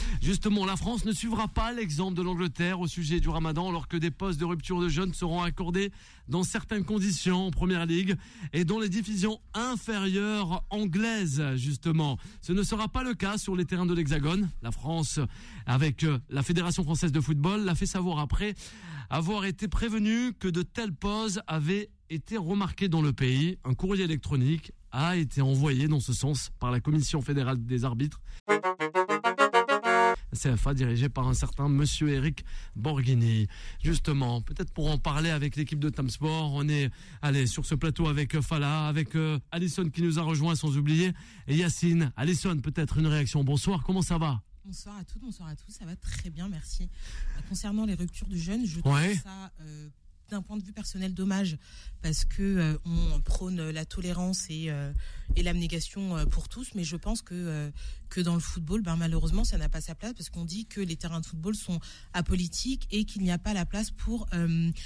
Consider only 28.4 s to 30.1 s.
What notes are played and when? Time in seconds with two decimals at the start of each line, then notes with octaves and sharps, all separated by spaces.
28.49 D#3 G#3
28.63 F#3
28.80 D#3
28.95 F#3
29.09 D#3 G#3
29.24 F#3 A#3
29.39 G#3 C#4
29.54 F#3 A#3
29.69 G#3 C#4
29.84 F#3 A#3